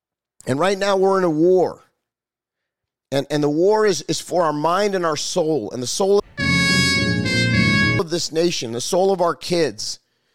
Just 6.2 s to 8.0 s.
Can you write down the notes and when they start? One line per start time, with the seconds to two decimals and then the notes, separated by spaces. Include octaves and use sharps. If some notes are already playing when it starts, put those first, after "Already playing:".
6.39 F1 F2 C#3 C#5
6.67 C3 F#3 C#4
6.95 A#1 G#2 F3 G#3
7.24 A#2 F3 C4 C5
7.53 G#1 F#2 D#3 C#5
7.81 A#2 G#3 D#4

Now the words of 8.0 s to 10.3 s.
of this nation, the soul of our kids.